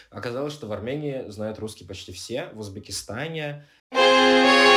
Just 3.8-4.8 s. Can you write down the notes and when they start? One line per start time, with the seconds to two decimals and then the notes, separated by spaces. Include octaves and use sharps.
3.95 C4 F4 G#4 C5
4.46 C#5